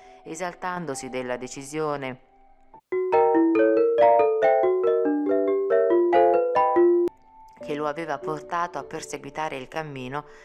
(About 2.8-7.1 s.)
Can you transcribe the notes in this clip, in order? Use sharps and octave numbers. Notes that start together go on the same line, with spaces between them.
F#4
A#4 D#5 G5 A#5
E4
A4 C#5
A#4
D5 F5 A#5
A4
C5 E5 G5
F#4
A#4 D#5
D4
G4 B4 E5
G4
A#4 C#5 E5
F4
A4 C5 F5 G#5
B4
D#5 G5 B5
F4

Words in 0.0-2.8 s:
esaltandosi della decisione